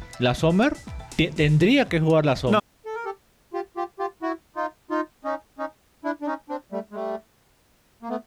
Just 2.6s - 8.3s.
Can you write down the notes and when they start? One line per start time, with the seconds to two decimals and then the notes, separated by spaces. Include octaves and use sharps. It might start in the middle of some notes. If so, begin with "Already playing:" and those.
2.85 A4
2.95 A#4
3.05 G4 A4
3.53 F4 G4
3.77 F4 G4
3.99 F4 G4
4.22 E4 F#4
4.56 D#4 F4
4.90 D#4 F4
5.24 C#4 D#4
5.58 C#4 D#4
6.04 D4 E4
6.22 D4
6.27 C#4 D#4
6.49 C4 D4
6.72 G3 A3
6.91 G#3
6.95 G3 A3
8.03 A#3
8.09 A3 B3